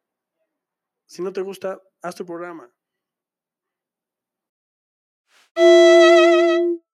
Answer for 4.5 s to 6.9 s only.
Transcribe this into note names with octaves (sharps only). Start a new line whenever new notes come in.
F4 E5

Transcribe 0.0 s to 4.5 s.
Si no te gusta, haz tu programa.